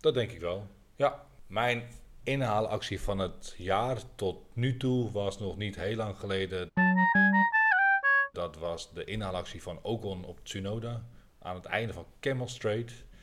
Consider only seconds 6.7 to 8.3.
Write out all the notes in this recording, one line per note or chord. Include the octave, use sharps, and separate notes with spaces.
F#3 A5
A#5
G3 G#5
A#5
A5
F#5
G5
C#5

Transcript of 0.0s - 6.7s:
Dat denk ik wel. Ja, mijn inhaalactie van het jaar tot nu toe was nog niet heel lang geleden.